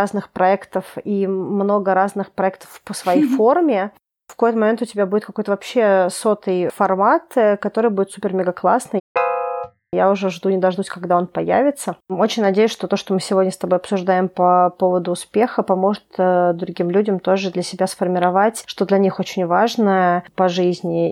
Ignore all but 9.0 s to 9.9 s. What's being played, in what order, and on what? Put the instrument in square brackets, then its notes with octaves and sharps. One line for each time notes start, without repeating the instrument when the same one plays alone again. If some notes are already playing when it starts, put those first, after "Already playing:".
[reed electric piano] B4 C5 F5 G#5 D#6 E6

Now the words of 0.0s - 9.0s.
разных проектов и много разных проектов по своей форме в какой-то момент у тебя будет какой-то вообще сотый формат, э, который будет супер-мега классный.